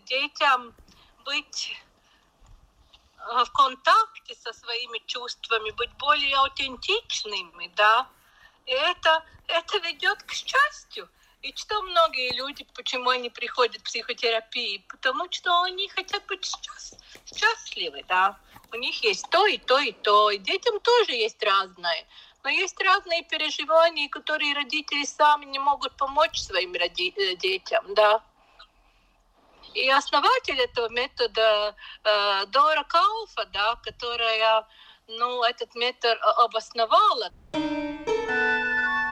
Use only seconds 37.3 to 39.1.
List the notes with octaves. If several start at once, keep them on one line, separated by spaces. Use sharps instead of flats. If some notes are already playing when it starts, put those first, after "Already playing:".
D4 D#4
A4 A#4
B3 A5 F#6
A5
C#6